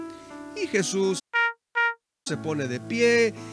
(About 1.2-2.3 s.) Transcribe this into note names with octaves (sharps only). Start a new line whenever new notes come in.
A#4
A#4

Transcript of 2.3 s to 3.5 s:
se pone de pie,